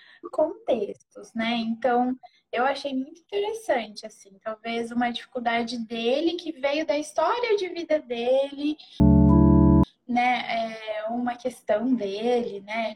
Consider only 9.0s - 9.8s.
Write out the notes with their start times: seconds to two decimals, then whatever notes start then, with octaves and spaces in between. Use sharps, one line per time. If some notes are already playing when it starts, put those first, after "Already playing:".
Already playing: D2 C#3 F#3 A3 D4
9.30 E4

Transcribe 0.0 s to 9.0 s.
contextos, né? Então, eu achei muito interessante, assim, talvez uma dificuldade dele que veio da história de vida dele